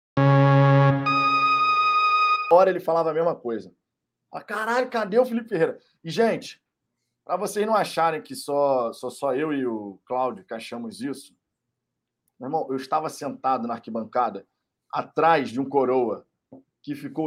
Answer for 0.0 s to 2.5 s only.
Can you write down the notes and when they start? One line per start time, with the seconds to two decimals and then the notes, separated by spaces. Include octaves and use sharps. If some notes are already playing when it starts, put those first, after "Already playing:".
0.17 C#3
1.06 D#6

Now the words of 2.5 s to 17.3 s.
hora ele falava a mesma coisa. Ah, caralho, cadê o Felipe Ferreira? E, gente, Para vocês não acharem que só, só, só eu e o Cláudio que achamos isso, meu irmão, eu estava sentado na arquibancada atrás de um coroa que ficou